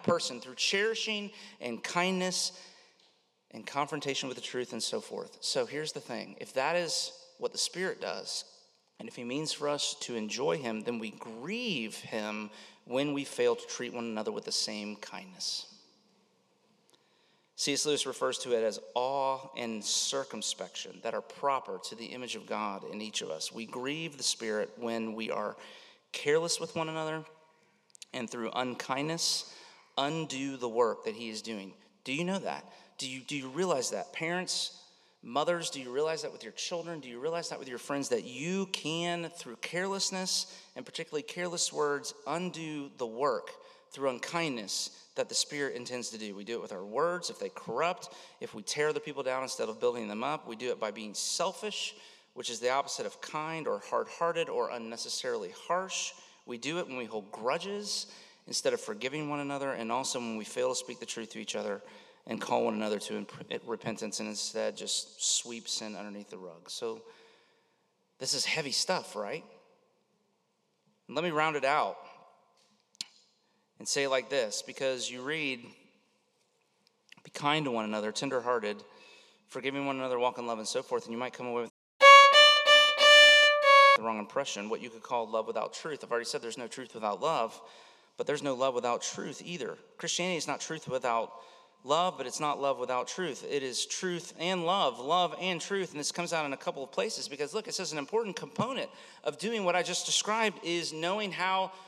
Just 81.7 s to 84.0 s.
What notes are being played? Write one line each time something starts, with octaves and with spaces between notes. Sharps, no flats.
C#5
D5
D5
D5
C#5